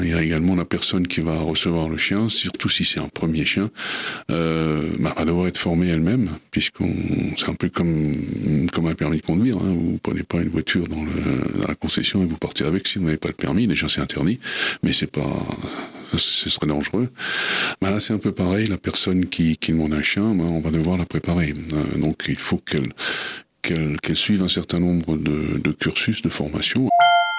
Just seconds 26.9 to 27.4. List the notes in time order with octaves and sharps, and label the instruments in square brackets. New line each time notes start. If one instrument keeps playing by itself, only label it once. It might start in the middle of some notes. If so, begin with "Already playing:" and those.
Already playing: [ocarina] F5
[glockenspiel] A5 F6 C7 G7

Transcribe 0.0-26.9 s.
il y a également la personne qui va recevoir le chien, surtout si c'est un premier chien, bah, va devoir être formée elle-même, puisqu'on c'est un peu comme comme un permis de conduire. Hein. Vous prenez pas une voiture dans la concession et vous partez avec si vous n'avez pas le permis. Déjà, c'est interdit mais c'est pas ce serait dangereux. Ben c'est un peu pareil. La personne qui, qui demande un chien, ben, on va devoir la préparer. Euh, donc, il faut qu'elle qu'elle suive un certain nombre de, de, cursus de formation.